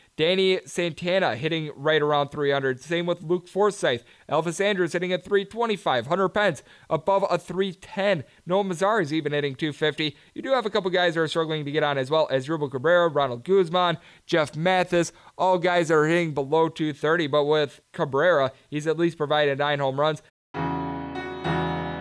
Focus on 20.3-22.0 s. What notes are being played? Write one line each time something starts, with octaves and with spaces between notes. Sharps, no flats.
E1 E2 C#3 F#4
F#4
E1 E2 C#3 F#4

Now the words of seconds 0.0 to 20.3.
Danny Santana hitting right around 300. Same with Luke Forsythe. Elvis Andrus hitting at 325. Hunter Pence above a 310. Nomar Mazara is even hitting 250. You do have a couple guys that are struggling to get on as well as Ruben Cabrera, Ronald Guzman, Jeff Mathis. All guys are hitting below 230. But with Cabrera, he's at least provided nine home runs.